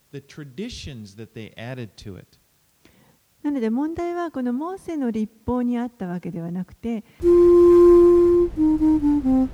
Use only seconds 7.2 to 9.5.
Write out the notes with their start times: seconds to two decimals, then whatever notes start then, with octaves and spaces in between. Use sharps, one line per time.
7.23 F4
8.57 D#4
8.79 D#4
9.01 D4
9.23 C4